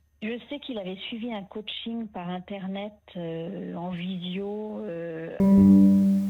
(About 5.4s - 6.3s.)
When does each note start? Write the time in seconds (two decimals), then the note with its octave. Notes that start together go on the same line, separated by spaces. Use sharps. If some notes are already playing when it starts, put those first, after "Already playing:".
Already playing: G3
5.58 G2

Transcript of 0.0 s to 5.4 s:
Je sais qu'il avait suivi un coaching par internet euh, en visio euh,